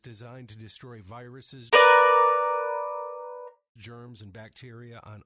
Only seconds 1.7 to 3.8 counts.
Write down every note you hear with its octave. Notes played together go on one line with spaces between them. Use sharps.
A#4 B4 D5